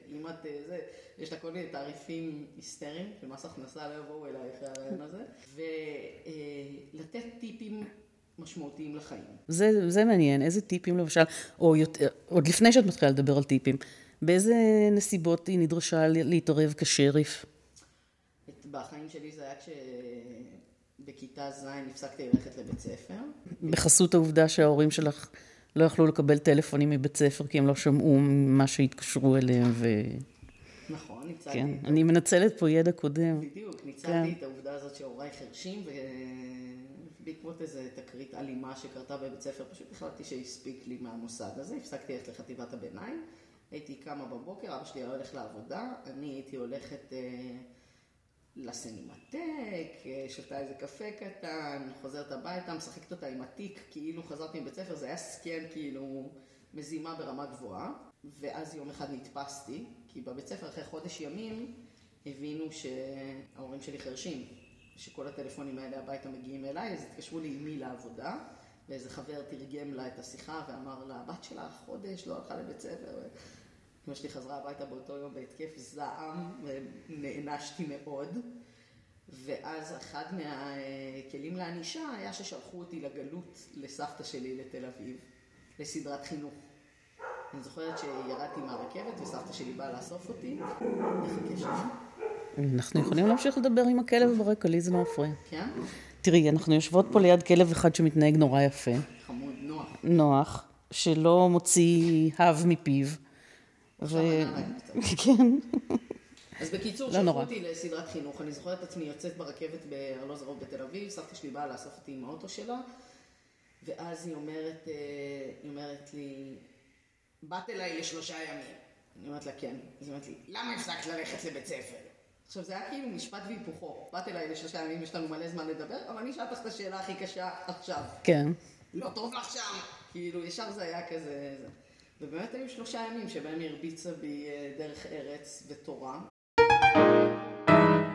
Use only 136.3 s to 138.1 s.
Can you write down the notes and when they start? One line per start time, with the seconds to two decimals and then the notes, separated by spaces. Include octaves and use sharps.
136.58 A#4
136.70 G#5
136.82 G5
136.95 A#2 G#3 D#4
137.67 G2 E3 G#3 D#4 E5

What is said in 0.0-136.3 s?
אם את זה, יש לה כל מיני תעריפים היסטריים, שמס הכנסה לא יבואו אליי אחרי הרעיון הזה. ולתת טיפים משמעותיים לחיים. זה, זה מעניין, איזה טיפים למשל, או יותר, עוד לפני שאת מתחילה לדבר על טיפים, באיזה נסיבות היא נדרשה להתערב כשריף? בחיים שלי זה היה כש... בכיתה ז' הפסקתי ללכת לבית ספר. בחסות העובדה שההורים שלך לא יכלו לקבל טלפונים מבית ספר כי הם לא שמעו מה שהתקשרו אליהם ו... נכון, ניצלתי. כן, אני מנצלת פה ידע קודם. בדיוק, ניצלתי את העובדה הזאת שהוריי חרשים, ובעקבות איזו תקרית אלימה שקרתה בבית ספר, פשוט החלטתי שהספיק לי מהמוסד הזה, הפסקתי ללכת לחטיבת הביניים, הייתי קמה בבוקר, אבא שלי היה הולך לעבודה, אני הייתי הולכת... לסינמטק, שותה איזה קפה קטן, חוזרת הביתה, משחקת אותה עם התיק, כאילו חזרתי מבית ספר, זה היה סקן כאילו מזימה ברמה גבוהה. ואז יום אחד נתפסתי, כי בבית ספר אחרי חודש ימים הבינו שההורים שלי חרשים, שכל הטלפונים האלה הביתה מגיעים אליי, אז התקשרו לי עם מי לעבודה, ואיזה חבר תרגם לה את השיחה ואמר לה, הבת שלה חודש לא הלכה לבית ספר. אמא שלי חזרה הביתה באותו יום בהתקף זעם, ונענשתי מאוד. ואז אחד מהכלים לענישה היה ששלחו אותי לגלות לסבתא שלי לתל אביב, לסדרת חינוך. אני זוכרת שירדתי מהרכבת וסבתא שלי באה לאסוף אותי, נחכה שם. אנחנו יכולים להמשיך לדבר עם הכלב ברקע, לי זה לא מפריע. כן? תראי, אנחנו יושבות פה ליד כלב אחד שמתנהג נורא יפה, חמוד, נוח. נוח, שלא מוציא הב מפיו. קצת. כן. אז בקיצור, לא שלחו. אותי לסדרת חינוך. אני זוכרת את עצמי יוצאת ברכבת בארלוזורוב בתל אביב, סבתא שלי באה לאסוף אותי עם האוטו שלה, ואז היא אומרת, אה, היא אומרת לי, באת אליי לשלושה ימים. אני אומרת לה, כן. אז היא אומרת לי, למה הפסקת ללכת לבית ספר? עכשיו, זה היה כאילו משפט והיפוכו. באת אליי לשלושה ימים, יש לנו מלא זמן לדבר, אבל אני אשאל אותך את השאלה הכי קשה עכשיו. כן. לא טוב לך שם. כאילו, ישר זה היה כזה... זה. ובאמת היו שלושה ימים שבהם היא הרביצה בי אה, דרך ארץ ותורה.